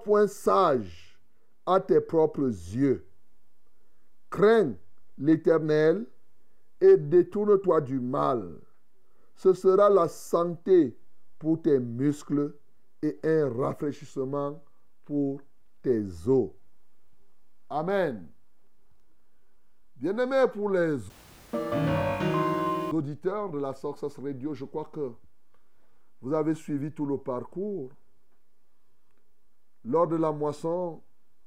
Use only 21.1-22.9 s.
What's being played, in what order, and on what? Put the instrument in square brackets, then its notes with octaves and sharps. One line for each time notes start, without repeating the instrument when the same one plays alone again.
[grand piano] E3 [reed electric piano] A#3 D5
[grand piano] B1 [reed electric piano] D#3 C#4 D5
[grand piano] G1 [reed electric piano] C#5
[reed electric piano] D#3 [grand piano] E3 F#3 D#4
[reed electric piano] C6